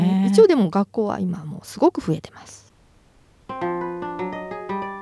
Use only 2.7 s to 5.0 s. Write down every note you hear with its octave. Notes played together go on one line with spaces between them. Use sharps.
C4
F3
B4
D4
F#3
D#5
G#4
G3
D5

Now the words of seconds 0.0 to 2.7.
はい、一応でも学校は今もうすごく増えてます。